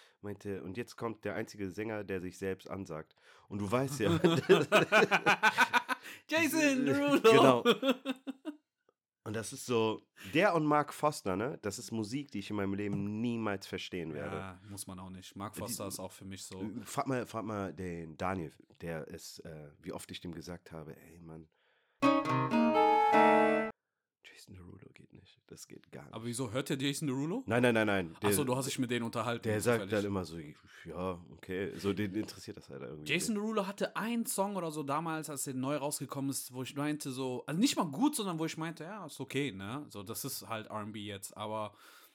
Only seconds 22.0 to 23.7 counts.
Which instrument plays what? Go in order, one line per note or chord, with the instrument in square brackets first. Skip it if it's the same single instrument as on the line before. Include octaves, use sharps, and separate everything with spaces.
[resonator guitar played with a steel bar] C#4 D#4 C#5
C3 D#3
[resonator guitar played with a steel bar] G#3 D#4 [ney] A#3
[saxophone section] A4 [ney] G#5
[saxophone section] D3 A3 [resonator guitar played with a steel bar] A#3 D#4